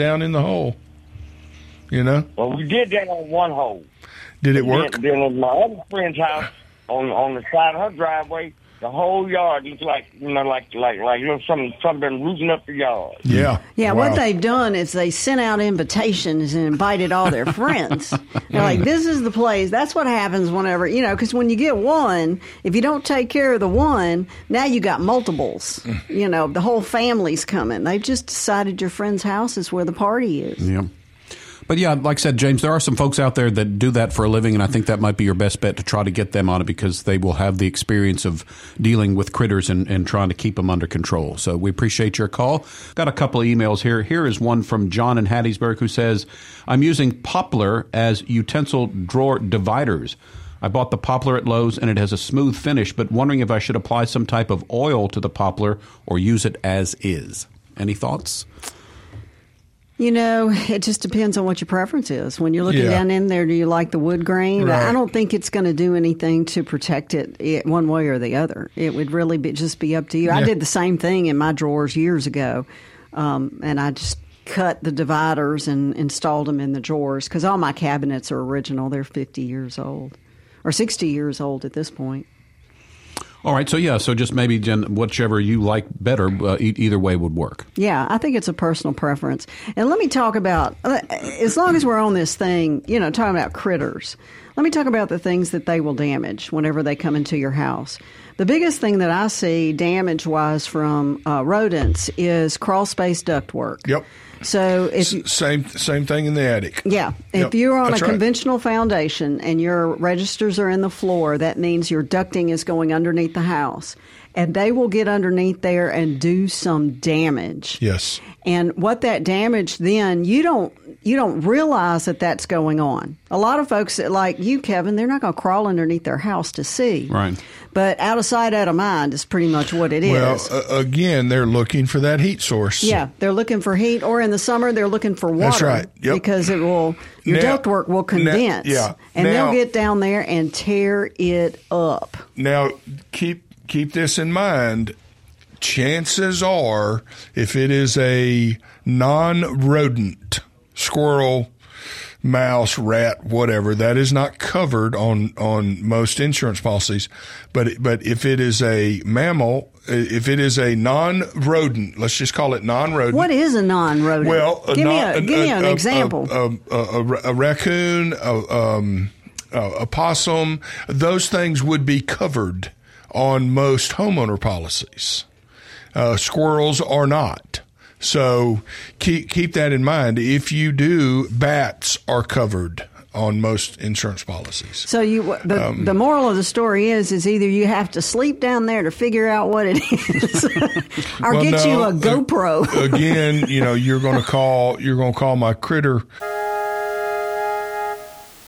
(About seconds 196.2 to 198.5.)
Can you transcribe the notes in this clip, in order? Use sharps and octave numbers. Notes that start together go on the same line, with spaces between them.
G#4 D#5 F5 G#5